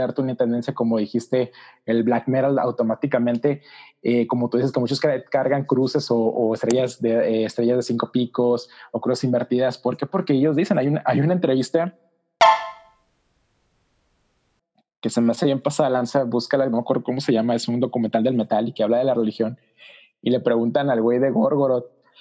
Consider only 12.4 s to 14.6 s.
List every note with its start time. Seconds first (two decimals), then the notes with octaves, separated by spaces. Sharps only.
12.41 E5 A5 C6